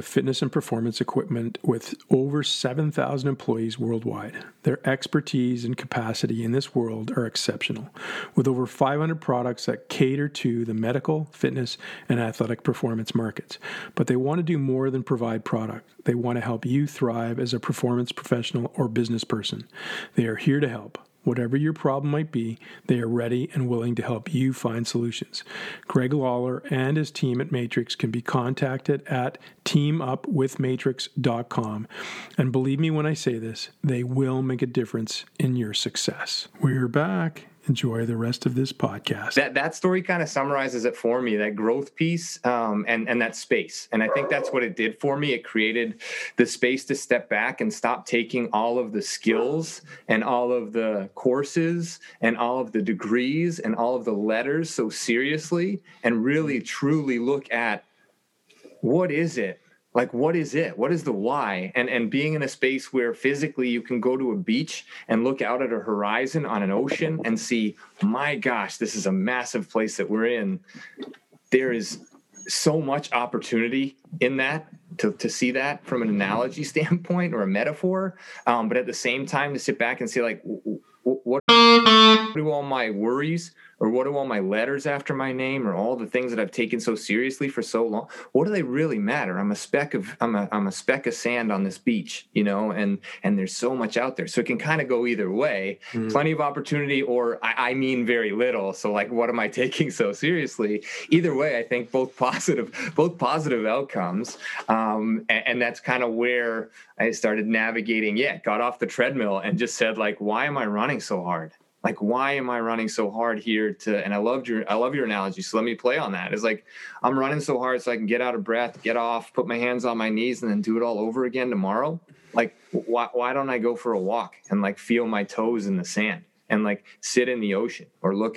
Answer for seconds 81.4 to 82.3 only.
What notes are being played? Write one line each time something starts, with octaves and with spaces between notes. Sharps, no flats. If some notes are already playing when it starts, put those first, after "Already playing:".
A#3
A3